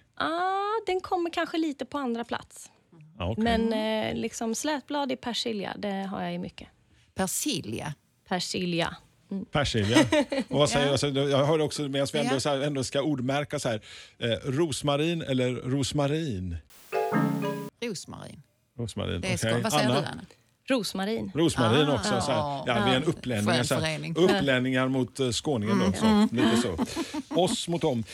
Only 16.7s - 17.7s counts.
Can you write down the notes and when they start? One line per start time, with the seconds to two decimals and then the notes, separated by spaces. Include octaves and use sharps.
16.92 G4 A4 B4 D5 F5 G#5
17.12 D3 F3 G#3 A3 C#4 D#4
17.42 G#4 D5 B5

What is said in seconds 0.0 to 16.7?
Ah, den kommer kanske lite på andra plats. Ja, okej. Men eh, liksom slätblad i persilja, det har jag i mycket. Persilja. Persilja. Persilja. Och vad säger jag? Alltså, jag hörde också, medan vi ändå, Ja. så här, ändå ska ordmärka så här, eh, rosmarin eller rosmarin?